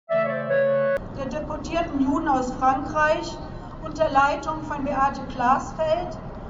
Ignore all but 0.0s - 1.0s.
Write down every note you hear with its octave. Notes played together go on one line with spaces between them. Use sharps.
C#3 E3 A3 D5 E5
C#5
C5 D5
C#3 E3 A3 B4 C#5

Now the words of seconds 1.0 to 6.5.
der deportierten Juden aus Frankreich unter Leitung von Beate Glasfeld